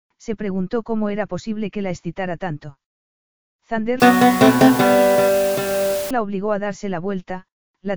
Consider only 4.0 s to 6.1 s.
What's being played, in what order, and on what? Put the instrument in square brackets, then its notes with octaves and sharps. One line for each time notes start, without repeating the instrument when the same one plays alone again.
[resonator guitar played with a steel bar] F#3 B3
B3
B2 A3 C4
A3 C4
G3 B3
G3
G3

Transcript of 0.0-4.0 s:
se preguntó cómo era posible que la excitara tanto. Zander